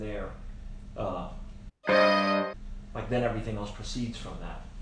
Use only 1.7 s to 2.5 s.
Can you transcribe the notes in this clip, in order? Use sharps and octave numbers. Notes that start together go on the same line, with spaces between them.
G2 C5 D#5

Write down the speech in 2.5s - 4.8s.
like then everything else proceeds from that.